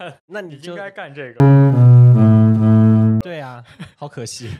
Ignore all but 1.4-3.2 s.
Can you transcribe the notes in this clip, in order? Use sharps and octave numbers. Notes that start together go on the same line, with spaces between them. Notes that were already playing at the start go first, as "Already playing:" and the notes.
Already playing: C#3
B2
A2
A2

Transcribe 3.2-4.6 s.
对啊，好可惜。